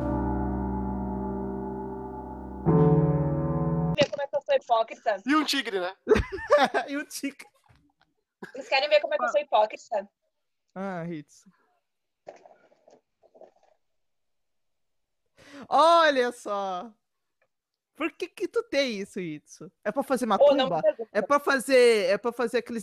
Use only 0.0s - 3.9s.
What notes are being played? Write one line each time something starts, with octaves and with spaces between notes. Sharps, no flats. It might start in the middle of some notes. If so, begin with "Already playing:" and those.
Already playing: C2 B2 G3 D4
E2 D3 F#3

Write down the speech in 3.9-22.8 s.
ver como é que eu sou hipócrita? E um tigre, né? e o Tica. Vocês querem ver como é que eu sou hipócrita? Ah, Hits. Olha só. Por que que tu tem isso, Itsu? É pra fazer macumba? É pra fazer, é para fazer aqueles